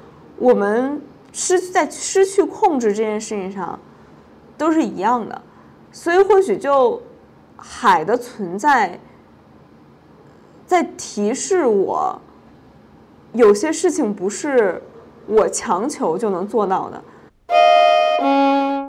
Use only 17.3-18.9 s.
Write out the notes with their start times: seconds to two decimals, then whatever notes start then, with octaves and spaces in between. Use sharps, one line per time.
17.50 D#5 F5
18.22 C#4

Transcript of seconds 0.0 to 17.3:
我们失在失去控制这件事情上都是一样的，所以或许就海的存在在提示我。有些事情不是我强求就能做到的，